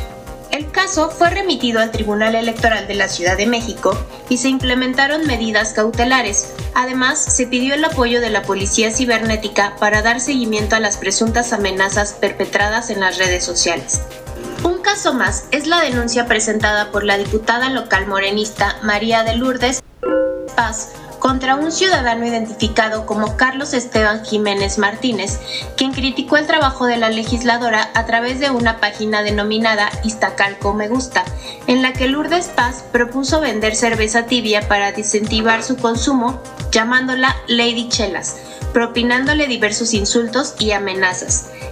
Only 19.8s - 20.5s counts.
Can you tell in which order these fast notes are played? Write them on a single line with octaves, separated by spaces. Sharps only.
B4 F#4 D#4 C5